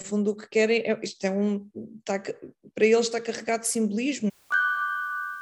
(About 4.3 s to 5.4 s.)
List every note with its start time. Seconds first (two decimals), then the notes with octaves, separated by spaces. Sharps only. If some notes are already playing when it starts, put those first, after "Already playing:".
4.51 D6 F#6 G6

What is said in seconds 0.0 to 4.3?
fundo o que querem, é, isto é um, está, para eles está carregado de simbolismo,